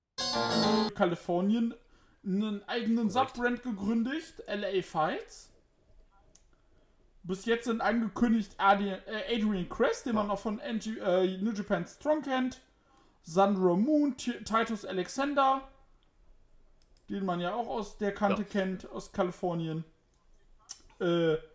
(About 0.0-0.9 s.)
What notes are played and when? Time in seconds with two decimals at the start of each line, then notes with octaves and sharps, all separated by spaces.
0.18 C5 C#5 F#5
0.33 A#2 D4
0.50 A1 C#5 F#5 A#5
0.62 G#3 A3 C4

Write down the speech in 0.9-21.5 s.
Kalifornien einen eigenen. Subbrand gegründet, LA Fights. Bis jetzt sind angekündigt Adi, äh, Adrian Crest, den man auch von NG, äh, New Japan Strong kennt, Sandra Moon, T Titus Alexander, den man ja auch aus der Kante Ja. kennt, aus Kalifornien. Äh,